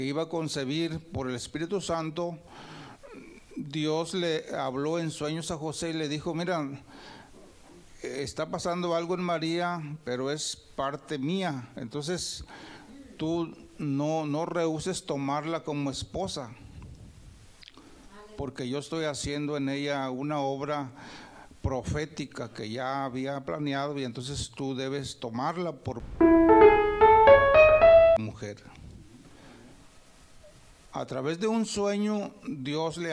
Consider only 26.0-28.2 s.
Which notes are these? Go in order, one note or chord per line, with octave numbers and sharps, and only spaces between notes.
E4
A4
G#4
A4
C#5
D#5
D#5
E5